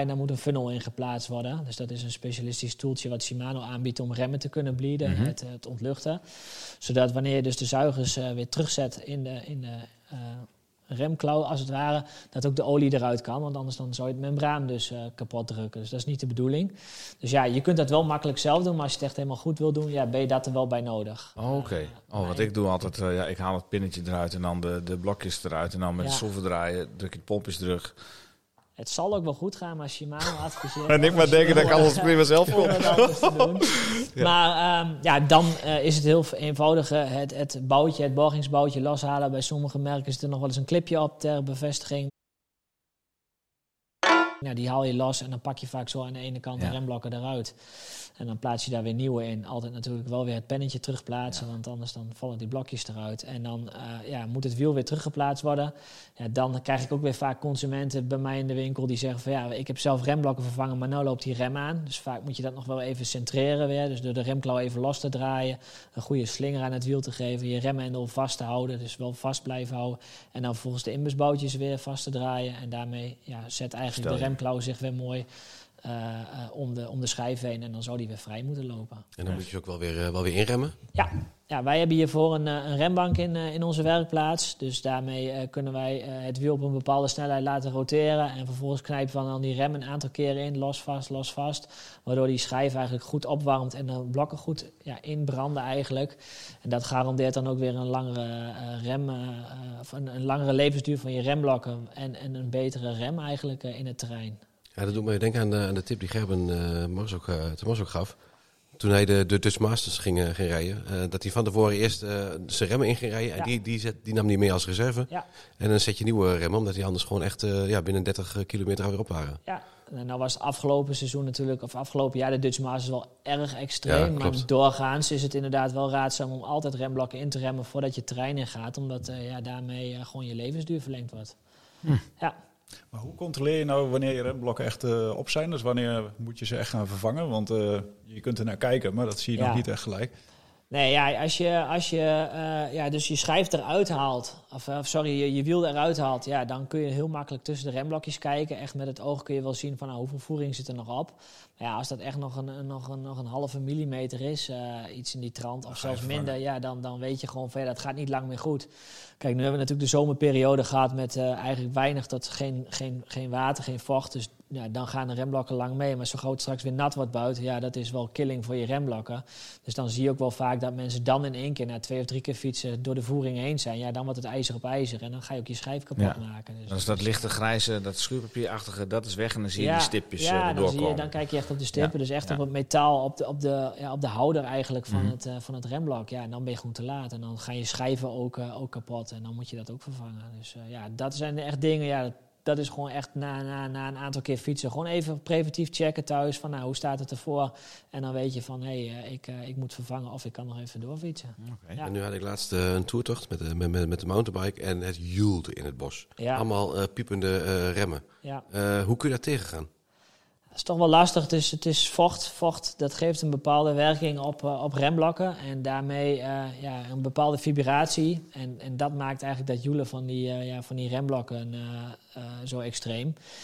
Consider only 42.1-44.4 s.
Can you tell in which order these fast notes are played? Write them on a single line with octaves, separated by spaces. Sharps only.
F#3 A3 E4 F4